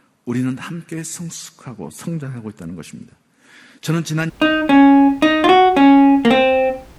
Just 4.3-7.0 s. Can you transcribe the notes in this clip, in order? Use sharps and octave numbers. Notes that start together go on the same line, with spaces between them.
D#4
C#4
D#4
F4
F#4
C#4
A#3
C4